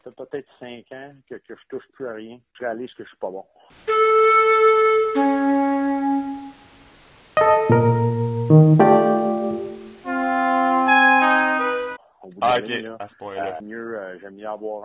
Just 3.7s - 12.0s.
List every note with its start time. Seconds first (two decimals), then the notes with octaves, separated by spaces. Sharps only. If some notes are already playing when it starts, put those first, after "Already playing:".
3.88 A4
5.15 C#4
7.37 A4 D#5
7.70 A#2 A#4
8.50 D#3
8.79 A3 F4 G4 D5
10.06 C4 F4
10.87 G#5
11.21 D#4
11.59 B4